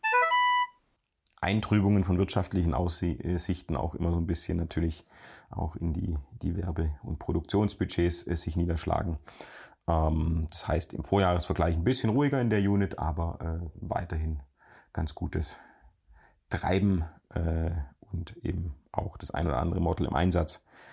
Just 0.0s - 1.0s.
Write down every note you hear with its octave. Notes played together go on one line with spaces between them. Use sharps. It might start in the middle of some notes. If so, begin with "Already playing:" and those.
A5
B4
E5
B5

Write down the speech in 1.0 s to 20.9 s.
Eintrübungen von wirtschaftlichen Aussichten auch immer so ein bisschen natürlich auch in die, die Werbe- und Produktionsbudgets äh, sich niederschlagen. Ähm, das heißt, im Vorjahresvergleich ein bisschen ruhiger in der Unit, aber äh, weiterhin ganz gutes Treiben äh, und eben auch das ein oder andere Model im Einsatz.